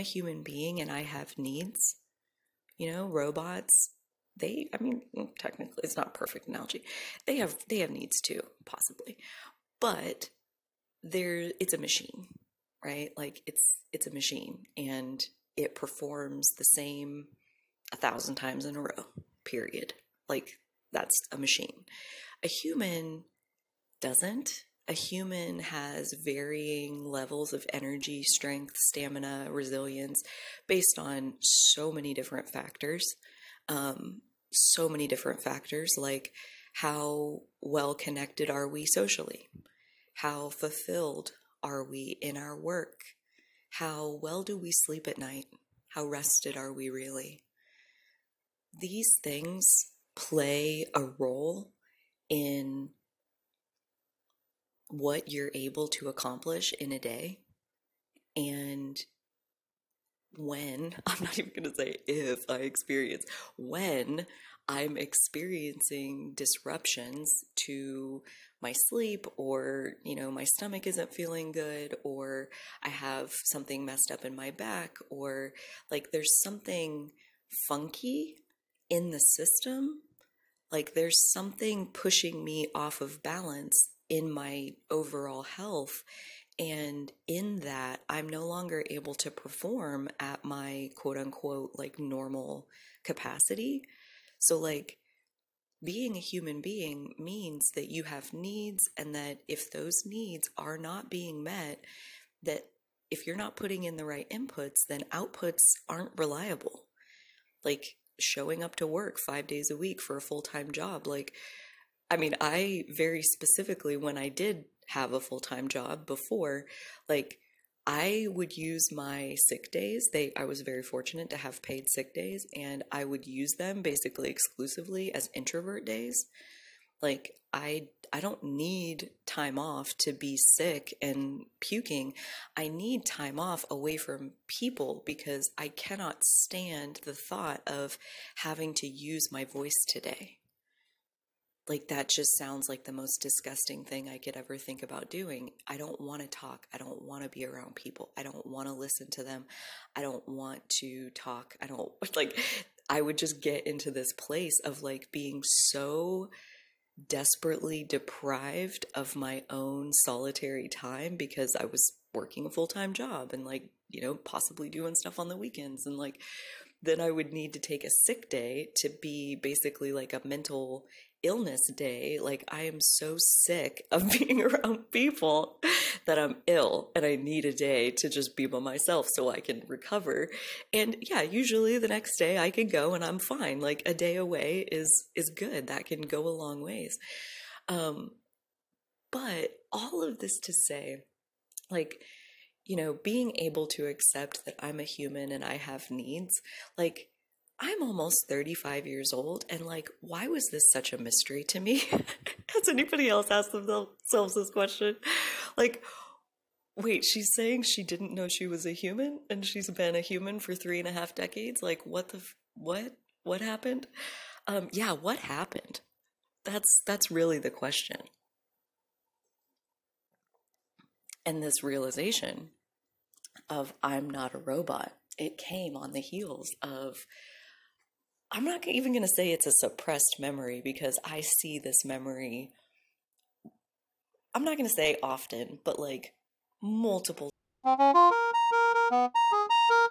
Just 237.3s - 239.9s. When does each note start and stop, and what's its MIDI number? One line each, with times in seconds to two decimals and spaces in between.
237.65 237.74 60
237.79 237.91 61
237.94 238.09 65
238.11 238.31 70
238.34 238.50 82
238.52 238.72 70
238.74 238.88 70
238.91 239.06 59
239.15 239.32 82
239.32 239.46 68
239.50 239.69 82
239.70 239.86 70